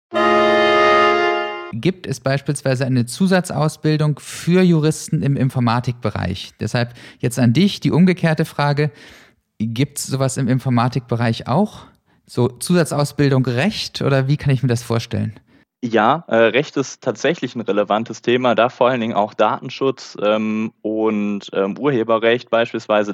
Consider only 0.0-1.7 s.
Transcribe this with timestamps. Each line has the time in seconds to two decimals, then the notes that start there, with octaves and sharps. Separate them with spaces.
0.14 A2 F4 G#4 D#5